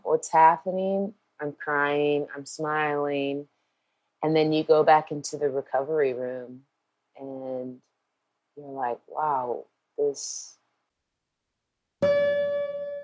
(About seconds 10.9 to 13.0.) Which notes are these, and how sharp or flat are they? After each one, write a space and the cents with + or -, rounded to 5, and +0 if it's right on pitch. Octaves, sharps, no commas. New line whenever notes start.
D5 -40